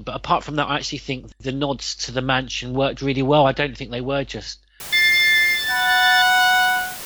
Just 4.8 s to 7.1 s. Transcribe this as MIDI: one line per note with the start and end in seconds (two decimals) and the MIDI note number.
4.93 6.22 93
4.93 5.55 96
5.71 6.96 78
5.71 6.77 83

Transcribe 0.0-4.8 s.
But apart from that, I actually think the nods to the mansion worked really well. I don't think they were just